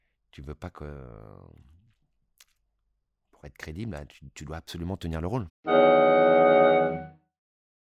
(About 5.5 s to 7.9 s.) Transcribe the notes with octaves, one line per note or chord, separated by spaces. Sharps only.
E2 D#3 F#3 F#5